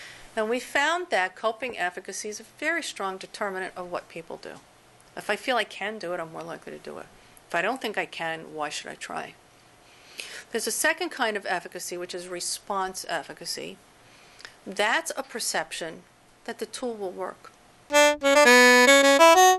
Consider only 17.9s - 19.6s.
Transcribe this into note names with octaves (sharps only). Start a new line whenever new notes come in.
D4
C#4
D4
B3
C#4
C#4
E4
F#4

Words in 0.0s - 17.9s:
And we found that coping efficacy is a very strong determinant of what people do. If I feel I can do it, I'm more likely to do it. If I don't think I can, why should I try? There's a second kind of efficacy, which is response efficacy. That's a perception that the tool will work.